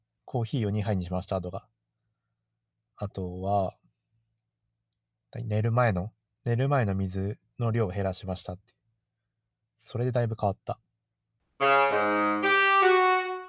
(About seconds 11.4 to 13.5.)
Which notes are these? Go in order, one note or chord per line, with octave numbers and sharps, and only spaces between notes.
C#3
G#2
G4
F#4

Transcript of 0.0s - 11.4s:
コーヒーを2杯にしましたとか。あとは、寝る前の、寝る前の水の量を減らしましたって。それでだいぶ変わった。